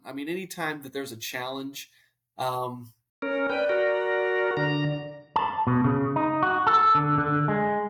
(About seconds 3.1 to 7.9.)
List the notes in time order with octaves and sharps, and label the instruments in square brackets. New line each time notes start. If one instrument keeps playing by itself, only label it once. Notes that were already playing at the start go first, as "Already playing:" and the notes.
[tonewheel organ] C#4 A#4
[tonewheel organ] B4 G5 [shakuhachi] D5
[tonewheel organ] F#4 A#4
D3 A#5
[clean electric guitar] A5
B2
C#3
D#4
F#4
A4
D3
D3
G#3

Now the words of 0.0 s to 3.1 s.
I mean, anytime that there's a challenge, um,